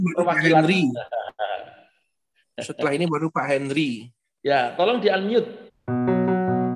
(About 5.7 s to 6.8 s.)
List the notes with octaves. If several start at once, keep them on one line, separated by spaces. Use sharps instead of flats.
B2
F#3
F#3
B2